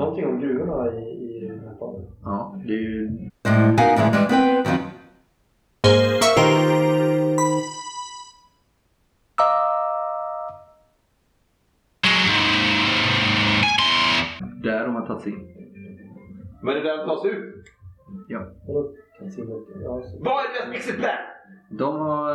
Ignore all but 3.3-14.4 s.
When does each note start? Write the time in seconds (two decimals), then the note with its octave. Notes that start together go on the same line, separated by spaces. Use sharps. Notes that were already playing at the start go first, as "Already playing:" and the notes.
3.45 A2 G3 G#3 C5
3.78 B3 D#4 F#4 A#4 F5 G#5
3.96 D2 A2 E3 G#3 E5
4.13 E3 G3 G#3
4.29 B3 C4 B4 G5
4.65 F2 D#3 F#3 C4 F4
5.84 G#2 A#3 G#4 C5
6.21 A#3 E5 C#6
6.37 D#3 F4 G4 C5 A#5
7.38 B5
9.38 D#5 F5 A#5 D6 E6
12.04 F#3 G#3
12.26 D#2 G#2
13.63 G#5
13.79 E2 C6